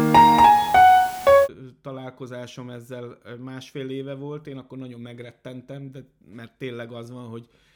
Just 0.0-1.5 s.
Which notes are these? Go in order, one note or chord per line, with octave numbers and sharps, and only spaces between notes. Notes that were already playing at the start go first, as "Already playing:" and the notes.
Already playing: D#3 A#3
A#5
A#5
G#5
F#5
C#5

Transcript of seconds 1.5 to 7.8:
találkozásom ezzel másfél éve volt, én akkor nagyon megrettentem, de mert tényleg az van, hogy